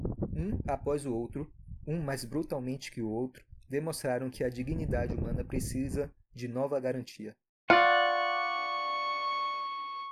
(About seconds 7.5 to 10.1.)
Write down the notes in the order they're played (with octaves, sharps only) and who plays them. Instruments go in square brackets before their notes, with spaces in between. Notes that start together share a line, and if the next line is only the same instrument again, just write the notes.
[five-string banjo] F4 [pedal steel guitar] D5 F#5 [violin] C#6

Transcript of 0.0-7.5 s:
um após o outro, um mais brutalmente que o outro, demonstraram que a dignidade humana precisa de nova garantia.